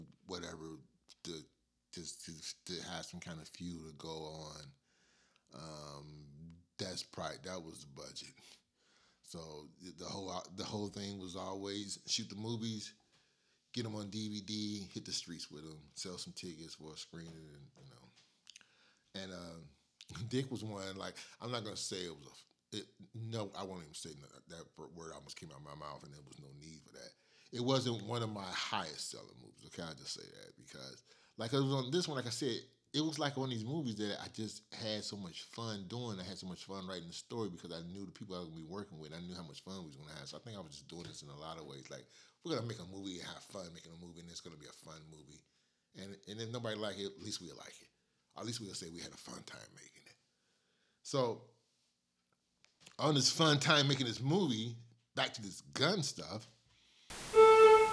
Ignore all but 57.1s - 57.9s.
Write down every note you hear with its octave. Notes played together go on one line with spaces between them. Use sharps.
A4